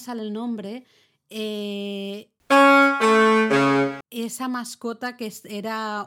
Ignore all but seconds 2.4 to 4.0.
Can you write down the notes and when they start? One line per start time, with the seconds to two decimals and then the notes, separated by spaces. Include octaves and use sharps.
2.49 C#4
3.01 A3
3.51 C#3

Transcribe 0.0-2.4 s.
sale el nombre, eh,